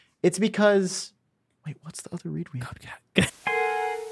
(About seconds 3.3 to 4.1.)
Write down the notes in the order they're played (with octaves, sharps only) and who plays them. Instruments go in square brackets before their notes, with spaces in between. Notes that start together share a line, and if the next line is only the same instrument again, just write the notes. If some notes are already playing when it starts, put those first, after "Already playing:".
[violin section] A4 A#4 F#5 [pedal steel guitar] G#5 C6